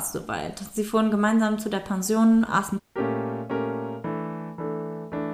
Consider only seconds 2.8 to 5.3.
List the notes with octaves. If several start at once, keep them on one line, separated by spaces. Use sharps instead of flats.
A#2 A3 C#4 G4 A#4
A#2 A3 C#4 G4 A#4
E3 A3 D4 A4
E3 A3 D4 A4
E3 A3 D4 A4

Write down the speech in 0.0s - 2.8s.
es soweit. Sie fuhren gemeinsam zu der Pension, aßen